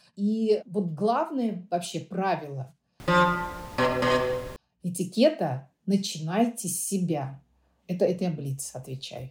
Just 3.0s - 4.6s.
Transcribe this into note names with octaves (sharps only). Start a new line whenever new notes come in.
F3
B2
B2